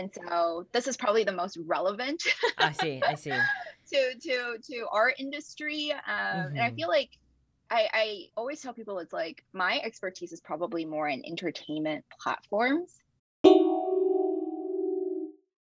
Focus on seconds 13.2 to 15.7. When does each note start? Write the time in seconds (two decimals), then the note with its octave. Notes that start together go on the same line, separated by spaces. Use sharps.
13.44 D#4 E4 F#4 G4